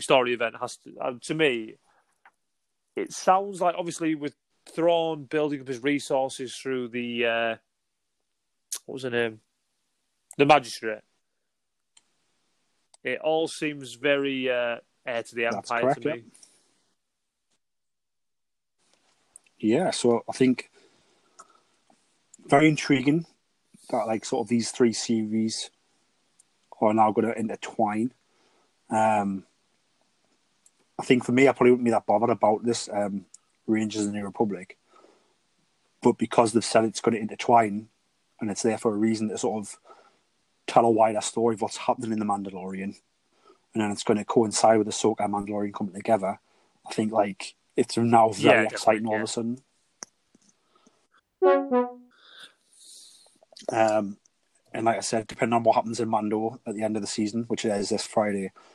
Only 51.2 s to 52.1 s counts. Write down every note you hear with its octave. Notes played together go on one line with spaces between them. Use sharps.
C#4 F#4
B3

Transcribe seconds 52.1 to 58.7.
Um, and like I said, depending on what happens in Mando at the end of the season, which is this Friday,